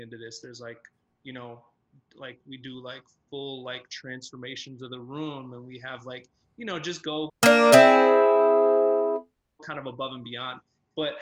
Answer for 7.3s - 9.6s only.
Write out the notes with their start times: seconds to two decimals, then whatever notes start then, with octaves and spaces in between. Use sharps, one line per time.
7.43 A#3 D4
7.72 C4 E4 G#4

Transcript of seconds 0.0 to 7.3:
into this. There's like you know like we do like full like transformations of the room and we have like you know just go